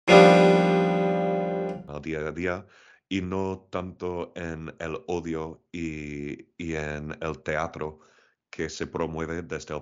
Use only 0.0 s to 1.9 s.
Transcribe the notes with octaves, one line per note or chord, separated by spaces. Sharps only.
D#2 F3 G3 B3 D4